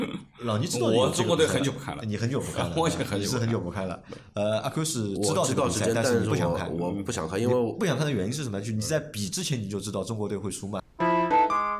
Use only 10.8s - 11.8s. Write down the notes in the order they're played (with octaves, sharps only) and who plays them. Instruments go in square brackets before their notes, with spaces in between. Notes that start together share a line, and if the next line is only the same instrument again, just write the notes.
[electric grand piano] F3 [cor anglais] E4
[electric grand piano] D#4 E4 B4 [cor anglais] A4
[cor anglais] G#3 [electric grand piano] D6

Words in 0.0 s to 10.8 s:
老倪知道我中国队很久不看了你很久不看了， 我已经很久是很久不看了。呃，阿 Q 是知道这个比赛，知道时间，但但是你不想看，我我不想看，因为我不想看的原因是什么？就你在比之前你就知道中国队会输吗？